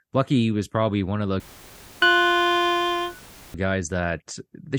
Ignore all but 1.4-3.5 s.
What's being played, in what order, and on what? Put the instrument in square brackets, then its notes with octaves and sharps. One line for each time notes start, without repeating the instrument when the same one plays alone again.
[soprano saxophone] F4 [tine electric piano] F#6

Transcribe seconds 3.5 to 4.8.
guys that they